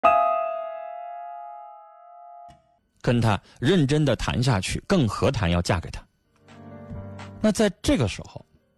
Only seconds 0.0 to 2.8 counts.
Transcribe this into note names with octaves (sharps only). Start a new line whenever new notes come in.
E5 F5 G#5 D#6 E7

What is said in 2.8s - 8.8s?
跟他认真的谈下去，更何谈要嫁给他。那在这个时候，